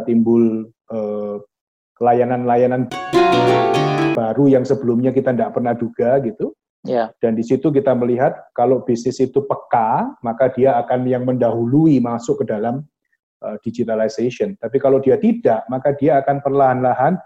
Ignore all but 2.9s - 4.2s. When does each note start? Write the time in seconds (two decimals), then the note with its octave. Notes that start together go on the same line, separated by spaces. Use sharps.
2.91 C#5 F#5
3.13 F#3 F4 F#4 G#5
3.32 B2 D4 A#5
3.47 A3 G4 C#5
3.74 D3 C#5 D#5
3.98 E4 G#5